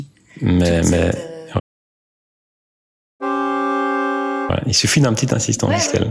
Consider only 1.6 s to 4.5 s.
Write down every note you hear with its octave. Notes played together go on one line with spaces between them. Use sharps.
C#4 G4 C5